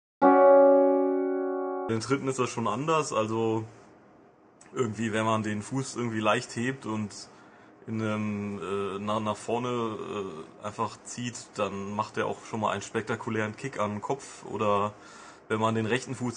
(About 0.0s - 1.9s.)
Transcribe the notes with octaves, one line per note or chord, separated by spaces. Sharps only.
C#4 F#4 G4 D5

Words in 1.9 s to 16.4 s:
den Tritten ist das schon anders. Also irgendwie, wenn man den Fuß irgendwie leicht hebt und in einem, äh, nach, nach vorne äh, einfach zieht, dann macht er auch schon mal einen spektakulären Kick an den Kopf oder Wenn man den rechten Fuß